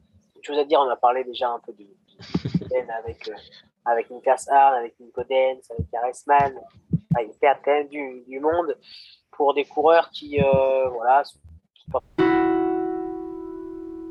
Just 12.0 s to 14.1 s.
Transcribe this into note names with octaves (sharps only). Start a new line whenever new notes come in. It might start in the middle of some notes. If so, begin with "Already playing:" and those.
E4 F#4